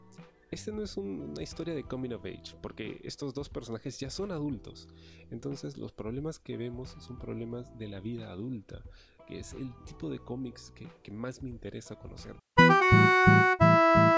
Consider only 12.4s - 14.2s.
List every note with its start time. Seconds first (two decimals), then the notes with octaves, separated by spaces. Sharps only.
12.58 E3 B3 B4 B5
12.69 G4 G5
12.81 F#4 F#5
12.92 A2 E3 G3
13.27 A2 E3 G3
13.60 A2 E3 G3 E4 E5
13.95 A2 E3 G3